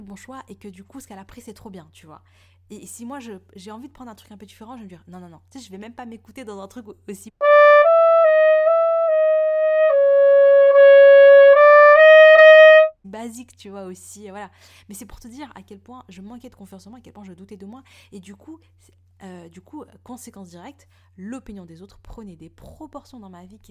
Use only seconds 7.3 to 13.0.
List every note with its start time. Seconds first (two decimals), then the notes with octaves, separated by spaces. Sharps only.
7.43 D5
7.84 E5
8.25 D#5
8.67 E5
9.08 D#5
9.90 C#5
10.73 C#5
11.56 D5
11.96 D#5
12.37 D#5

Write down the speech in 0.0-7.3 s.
le bon choix et que du coup, ce qu'elle a pris, c'est trop bien, tu vois. Et si moi j'ai envie de prendre un truc un peu différent, je vais me dire non, non, non, tu sais, je vais même pas m'écouter dans un truc aussi